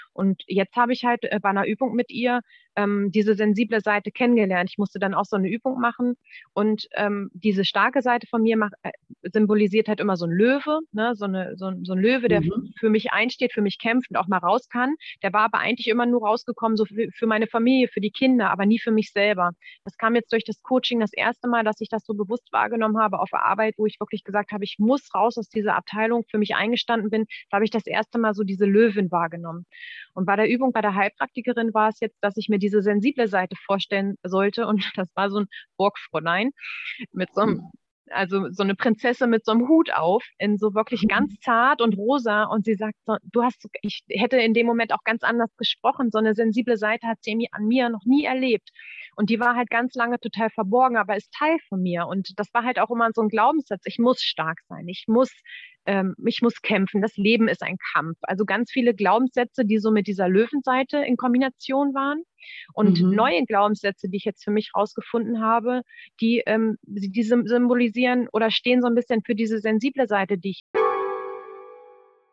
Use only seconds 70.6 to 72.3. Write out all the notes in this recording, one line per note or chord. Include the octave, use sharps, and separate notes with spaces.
G4 A4 B4 G#5 C#6 D6